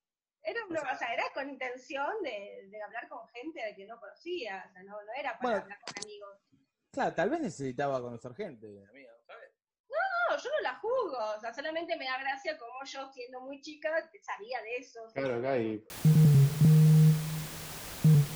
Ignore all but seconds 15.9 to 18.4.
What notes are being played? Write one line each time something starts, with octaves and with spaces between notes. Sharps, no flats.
D#3
D#3
D3
C#3
D3
D#3
D#3
D3